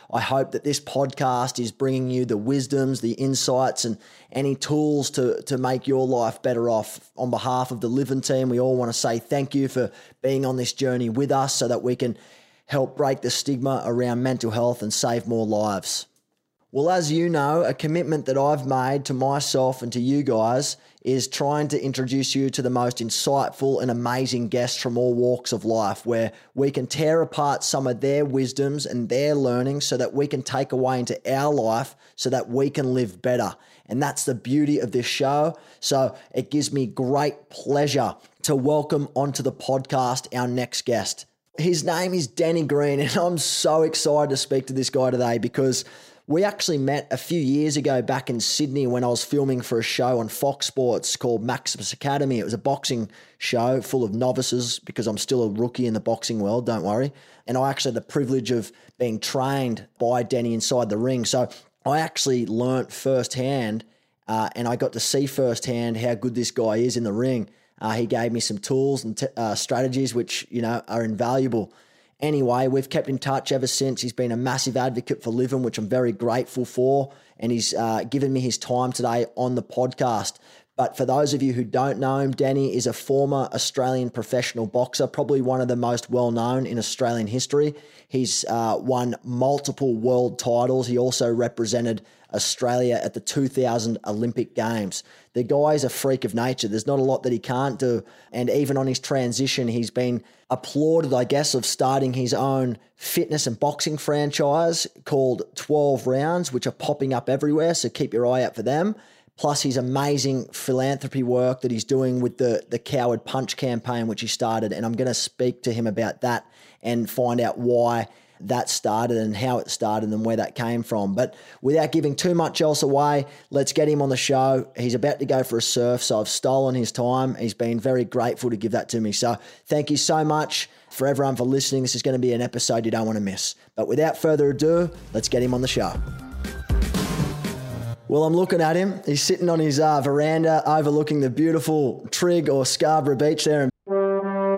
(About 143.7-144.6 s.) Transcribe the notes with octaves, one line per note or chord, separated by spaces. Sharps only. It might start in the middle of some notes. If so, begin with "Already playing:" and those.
G3
G3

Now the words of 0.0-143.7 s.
I hope that this podcast is bringing you the wisdoms, the insights, and any tools to, to make your life better off. On behalf of the Livin team, we all want to say thank you for being on this journey with us so that we can help break the stigma around mental health and save more lives. Well, as you know, a commitment that I've made to myself and to you guys is trying to introduce you to the most insightful and amazing guests from all walks of life, where we can tear apart some of their wisdoms and their learnings so that we can take away into our life so that we can live better. And that's the beauty of this show. So it gives me great pleasure to welcome onto the podcast our next guest. His name is Danny Green, and I'm so excited to speak to this guy today because we actually met a few years ago back in Sydney when I was filming for a show on Fox Sports called Maximus Academy. It was a boxing show full of novices because I'm still a rookie in the boxing world, don't worry. And I actually had the privilege of being trained by Danny inside the ring. So I actually learnt firsthand uh, and I got to see firsthand how good this guy is in the ring. Uh, he gave me some tools and t- uh, strategies which you know are invaluable. Anyway, we've kept in touch ever since. He's been a massive advocate for Livin, which I'm very grateful for, and he's uh, given me his time today on the podcast. But for those of you who don't know him, Danny is a former Australian professional boxer, probably one of the most well known in Australian history. He's uh, won multiple world titles. He also represented Australia at the 2000 Olympic Games. The guy is a freak of nature. There's not a lot that he can't do. And even on his transition, he's been applauded, I guess, of starting his own fitness and boxing franchise called 12 Rounds, which are popping up everywhere. So keep your eye out for them. Plus his amazing philanthropy work that he's doing with the, the Coward Punch campaign, which he started. And I'm going to speak to him about that and find out why that started and how it started and where that came from. But without giving too much else away, let's get him on the show. He's about to go for a surf, so I've stolen his time. He's been very grateful to give that to me. So thank you so much for everyone for listening. This is going to be an episode you don't want to miss. But without further ado, let's get him on the show. Well, I'm looking at him. He's sitting on his uh, veranda overlooking the beautiful Trigg or Scarborough Beach there in